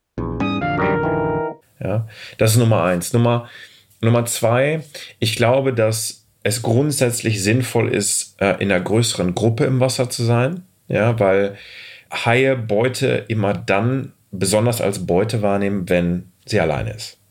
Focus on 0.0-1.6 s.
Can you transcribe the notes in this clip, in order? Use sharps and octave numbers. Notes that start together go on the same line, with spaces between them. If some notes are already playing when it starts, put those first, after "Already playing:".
A#1 E2
G#2 G3 C#4 D#6
A1 F2 D3 F5
F#2 D#3 G3 A#4
D#3 E3